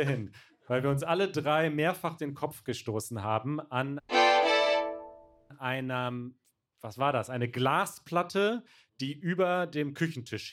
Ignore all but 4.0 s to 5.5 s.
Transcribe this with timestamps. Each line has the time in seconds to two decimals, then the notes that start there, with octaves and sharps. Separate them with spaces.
4.10 B3 F4 A4 D5 G5
4.43 E4 A4 D5 A5